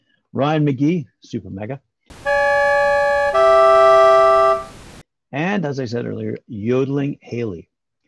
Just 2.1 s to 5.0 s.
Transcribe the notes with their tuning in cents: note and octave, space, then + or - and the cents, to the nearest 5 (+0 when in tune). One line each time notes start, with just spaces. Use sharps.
D5 -45 G#5 +0
G4 +0 E5 +0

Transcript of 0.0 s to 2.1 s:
Ryan Magee, Super Mega.